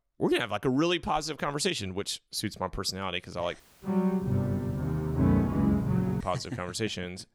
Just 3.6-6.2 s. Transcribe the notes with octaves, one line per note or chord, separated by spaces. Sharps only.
F#3 G3
G1 F#2 C3 G3
D#2 C3
C2 F#2 D#3 A3 B3 C#4
F#1 C#2 G2 E3 G#3
A#1 E2 C#3 F#3